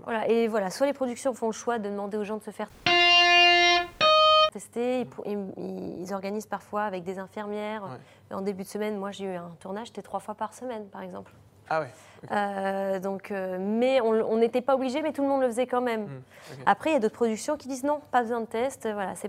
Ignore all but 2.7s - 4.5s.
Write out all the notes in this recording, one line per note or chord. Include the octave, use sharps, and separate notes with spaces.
F4
D#5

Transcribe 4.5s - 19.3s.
tester, ils, pour- ils- ils organisent parfois avec des infirmières. En début de semaine, moi j'ai eu un tournage, c'était trois fois par semaine par exemple. Ah ouais. Euh, donc, euh, mais on n'était pas obligé, mais tout le monde le faisait quand même. Hmm. Après, il y a d'autres productions qui disent non, pas besoin de test, voilà, c'est